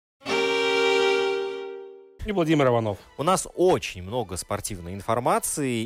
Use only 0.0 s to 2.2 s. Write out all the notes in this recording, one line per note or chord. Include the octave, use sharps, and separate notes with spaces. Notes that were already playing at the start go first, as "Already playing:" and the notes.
C#4 G4 A#4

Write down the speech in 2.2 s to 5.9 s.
И Владимир Иванов. У нас очень много спортивной информации,